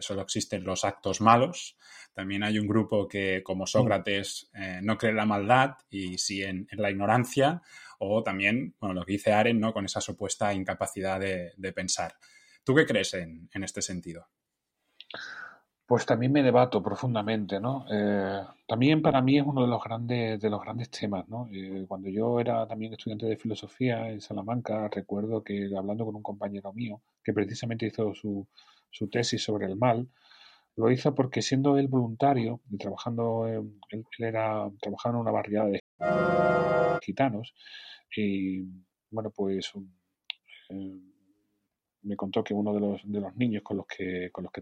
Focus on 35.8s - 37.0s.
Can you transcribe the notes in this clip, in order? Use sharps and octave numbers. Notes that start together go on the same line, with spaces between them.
D2 G2 E3 F3 D#5 F5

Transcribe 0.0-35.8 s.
solo existen los actos malos. También hay un grupo que, como Sócrates, eh, no cree en la maldad y sí en la ignorancia o también, bueno, lo que dice Aren, ¿no? Con esa supuesta incapacidad de, pensar. ¿Tú qué crees en, este sentido? Pues también me debato profundamente, ¿no? Eh, también para mí es uno de los grandes, de los grandes temas, ¿no? Eh, cuando yo era también estudiante de filosofía en Salamanca, recuerdo que hablando con un compañero mío, que precisamente hizo su, su tesis sobre el mal, lo hizo porque siendo él voluntario y trabajando, él, era trabajando en una barriada de